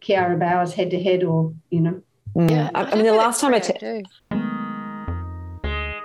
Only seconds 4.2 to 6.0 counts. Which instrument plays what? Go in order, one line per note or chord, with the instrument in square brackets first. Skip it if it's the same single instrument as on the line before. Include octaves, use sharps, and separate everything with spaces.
[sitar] D#3 [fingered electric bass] F#3 A3 B3 [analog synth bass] G#3
[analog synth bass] F2
[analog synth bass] D2 [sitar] G#3